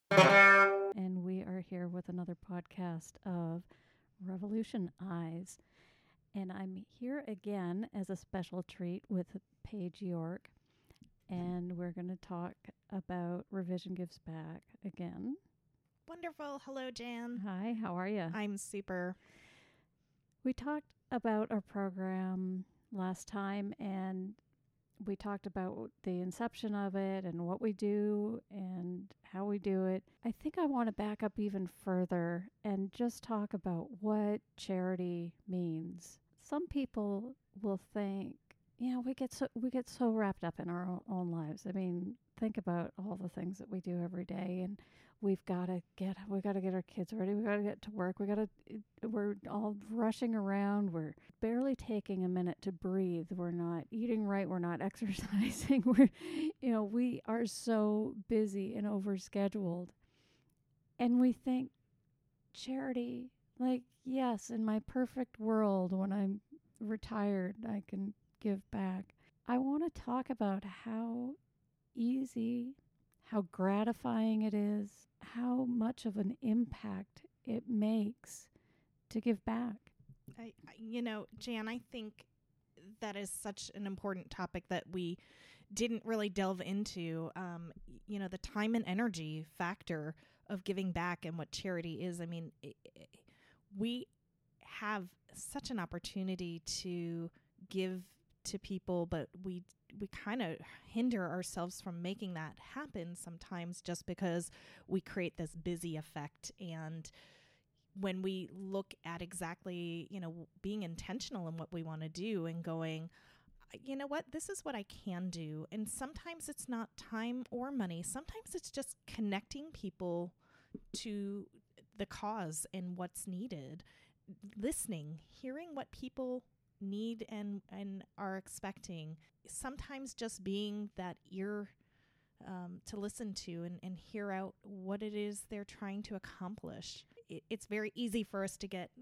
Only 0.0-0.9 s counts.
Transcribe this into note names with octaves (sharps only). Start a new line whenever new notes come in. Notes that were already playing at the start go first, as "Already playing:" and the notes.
G3
F#3
C3
G3